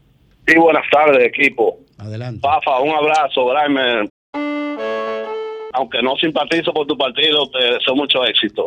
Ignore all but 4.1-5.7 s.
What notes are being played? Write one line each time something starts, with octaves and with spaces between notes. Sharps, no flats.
D4
A3 C#5
A4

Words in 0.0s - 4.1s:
Sí, buenas tardes, equipo. Adelante. Fafa, un abrazo, Grimer.